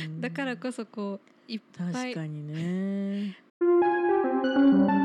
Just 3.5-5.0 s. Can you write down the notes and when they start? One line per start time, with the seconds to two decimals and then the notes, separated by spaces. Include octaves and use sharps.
3.61 F4
3.82 G#5
4.09 G4
4.24 C4
4.44 F#6
4.56 C#4
4.72 G3
4.88 A5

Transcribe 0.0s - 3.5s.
だからこそこういっぱい確かにね。